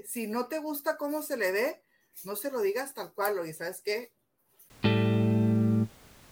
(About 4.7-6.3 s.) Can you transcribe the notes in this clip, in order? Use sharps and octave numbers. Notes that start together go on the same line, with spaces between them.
A2 G3 A3